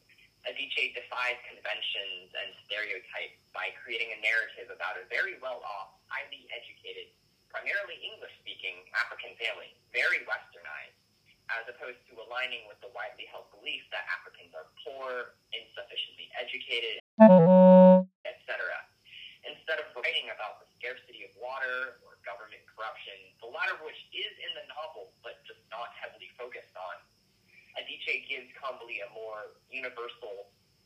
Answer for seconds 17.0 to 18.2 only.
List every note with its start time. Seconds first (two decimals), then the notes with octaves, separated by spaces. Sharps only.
17.20 A3
17.28 F#3
17.39 E3
17.47 F#3